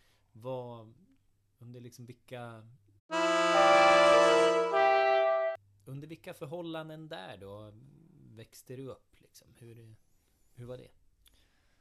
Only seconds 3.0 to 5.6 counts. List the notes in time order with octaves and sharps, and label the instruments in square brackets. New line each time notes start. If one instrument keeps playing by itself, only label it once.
[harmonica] F3 E4
[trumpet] D5 [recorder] G5
[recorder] A#4
[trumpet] G4 [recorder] E5